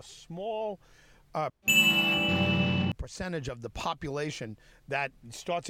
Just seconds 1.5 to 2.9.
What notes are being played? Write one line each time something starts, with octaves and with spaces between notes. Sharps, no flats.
D2 E3 G3 E7 F#7
F#2 C3